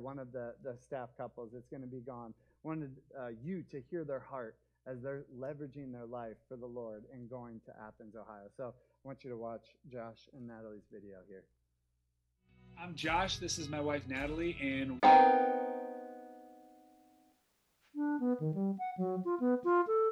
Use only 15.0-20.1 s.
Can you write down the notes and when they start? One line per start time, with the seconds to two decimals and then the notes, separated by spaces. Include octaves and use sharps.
15.03 B3 C4 D#4 A#4
17.95 D4
18.20 B3
18.40 D#3
18.54 G3
18.78 F#5
18.97 F#3
19.25 F4
19.40 B3
19.64 F4
19.87 A4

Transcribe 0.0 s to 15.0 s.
one of the, the staff couples that's going to be gone. Wanted uh, you to hear their heart as they're leveraging their life for the Lord and going to Athens, Ohio. So I want you to watch Josh and Natalie's video here. I'm Josh. This is my wife Natalie, and